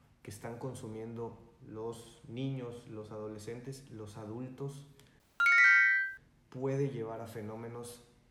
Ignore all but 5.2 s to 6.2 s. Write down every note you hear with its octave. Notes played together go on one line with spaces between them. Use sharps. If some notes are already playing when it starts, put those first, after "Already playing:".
F6
C#7
A#6
B6
G6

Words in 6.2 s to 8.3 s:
puede llevar a fenómenos